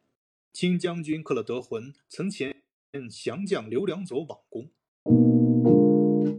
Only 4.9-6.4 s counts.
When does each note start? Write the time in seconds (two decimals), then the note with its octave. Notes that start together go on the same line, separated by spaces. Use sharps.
5.06 B2 A#3 D#4
5.65 D3 G#3 D4 F4 A#4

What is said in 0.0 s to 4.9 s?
清将军克勒德浑曾前降将刘良佐往攻，